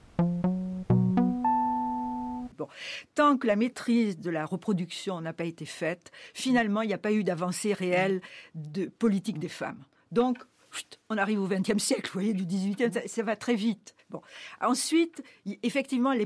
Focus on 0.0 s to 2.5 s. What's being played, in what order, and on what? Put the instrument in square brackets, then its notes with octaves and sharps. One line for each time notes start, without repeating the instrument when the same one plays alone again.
[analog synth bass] F3
F#3
[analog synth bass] B2 [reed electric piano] F#3
[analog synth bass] B3
[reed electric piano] A5